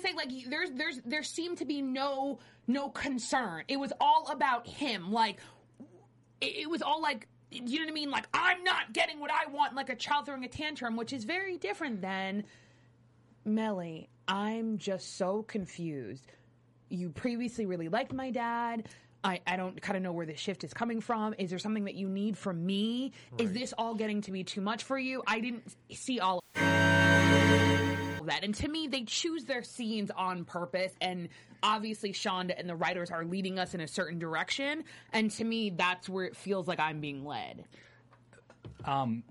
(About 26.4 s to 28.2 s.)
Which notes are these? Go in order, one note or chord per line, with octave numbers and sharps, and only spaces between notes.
G2 E3 C#4 A4 A#5 G6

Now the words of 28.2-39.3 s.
of that. And to me, they choose their scenes on purpose. And obviously, Shonda and the writers are leading us in a certain direction. And to me, that's where it feels like I'm being led. Um,